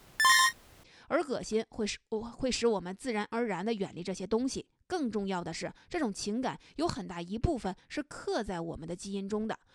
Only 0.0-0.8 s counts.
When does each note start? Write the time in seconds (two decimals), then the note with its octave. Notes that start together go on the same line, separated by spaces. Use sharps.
0.20 A6
0.25 C6
0.30 A#6